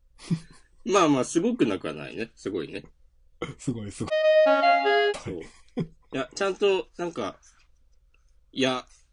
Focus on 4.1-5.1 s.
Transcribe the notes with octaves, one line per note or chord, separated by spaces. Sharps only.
D#5
D#5
C#4
F5
G#4